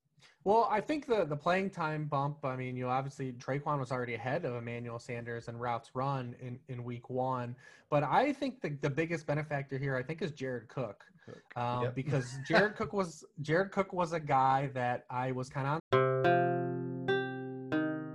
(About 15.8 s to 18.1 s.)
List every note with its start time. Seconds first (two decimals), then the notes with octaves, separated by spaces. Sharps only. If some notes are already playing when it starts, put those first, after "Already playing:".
15.93 C3
16.24 F3
17.08 G4
17.72 D#3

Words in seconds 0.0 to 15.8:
Well, I think the the playing time bump. I mean, you know, obviously Tre'Quan was already ahead of Emmanuel Sanders and routes run in, in week one, but I think the, the biggest benefactor here, I think, is Jared Cook, Cook. Um, yep. because Jared Cook was Jared Cook was a guy that I was kind of on